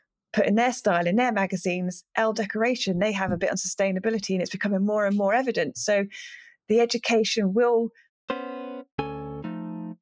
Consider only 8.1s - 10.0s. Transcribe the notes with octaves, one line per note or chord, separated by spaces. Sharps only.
B3 C#4 C5
D2 C#4 A4 G#5
F3 A3 D#4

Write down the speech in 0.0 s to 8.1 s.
putting their style in their magazines. Elle Decoration, they have a bit on sustainability, and it's becoming more and more evident. So the education will